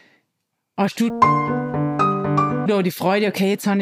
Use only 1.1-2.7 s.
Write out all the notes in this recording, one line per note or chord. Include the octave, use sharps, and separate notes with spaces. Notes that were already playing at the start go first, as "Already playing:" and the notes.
Already playing: A#3
D3 C6
B3
D3
G3 D#6
D3
D6
B3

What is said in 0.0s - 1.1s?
hast du